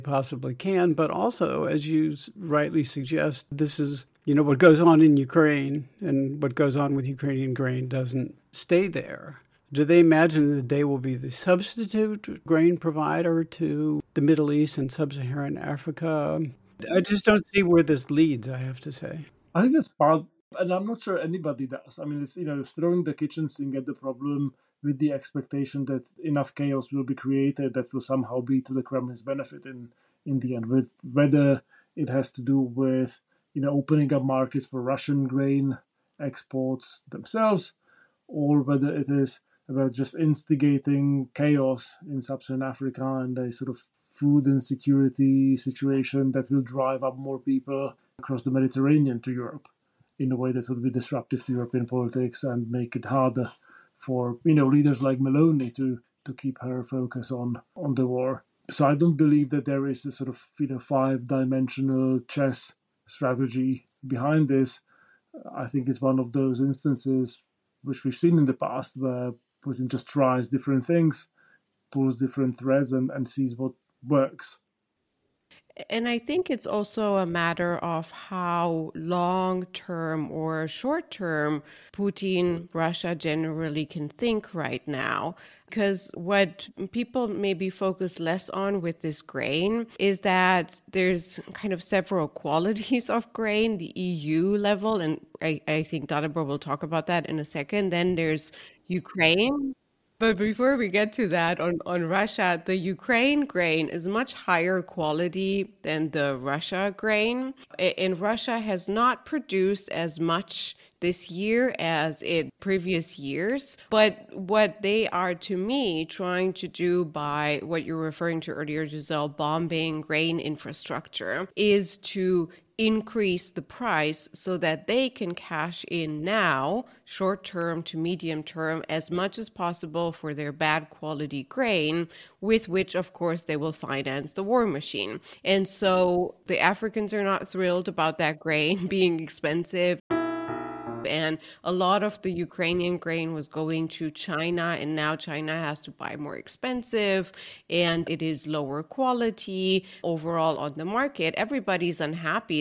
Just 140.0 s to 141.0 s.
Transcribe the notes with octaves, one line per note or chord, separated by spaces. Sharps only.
B1 E4
B1
A#2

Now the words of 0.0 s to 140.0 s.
possibly can. But also, as you rightly suggest, this is, you know, what goes on in Ukraine and what goes on with Ukrainian grain doesn't stay there. Do they imagine that they will be the substitute grain provider to the Middle East and sub Saharan Africa? I just don't see where this leads, I have to say. I think that's part, and I'm not sure anybody does. I mean, it's, you know, throwing the kitchen sink at the problem with the expectation that enough chaos will be created that will somehow be to the Kremlin's benefit in, in the end, with whether it has to do with, you know, opening up markets for Russian grain exports themselves, or whether it is about just instigating chaos in sub-Saharan Africa and a sort of food insecurity situation that will drive up more people across the Mediterranean to Europe in a way that would be disruptive to European politics and make it harder for you know leaders like Meloni to to keep her focus on on the war. So I don't believe that there is a sort of you know five dimensional chess strategy behind this. I think it's one of those instances which we've seen in the past where Putin just tries different things, pulls different threads, and, and sees what works. And I think it's also a matter of how long term or short term Putin, Russia generally can think right now. Because what people maybe focus less on with this grain is that there's kind of several qualities of grain, the EU level, and I, I think Dalibor will talk about that in a second. Then there's Ukraine, but before we get to that, on, on Russia, the Ukraine grain is much higher quality than the Russia grain. And Russia has not produced as much this year as in previous years. But what they are, to me, trying to do by what you're referring to earlier, Giselle, bombing grain infrastructure, is to increase the price so that they can cash in now, short term to medium term, as much as possible for their bad quality grain, with which, of course, they will finance the war machine. And so the Africans are not thrilled about that grain being expensive.